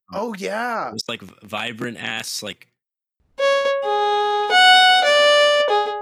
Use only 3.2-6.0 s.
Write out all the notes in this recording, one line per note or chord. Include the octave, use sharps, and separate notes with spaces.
C#5
G#4
F#5
D5
G#4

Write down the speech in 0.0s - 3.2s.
Oh yeah, It's like vibrant ass like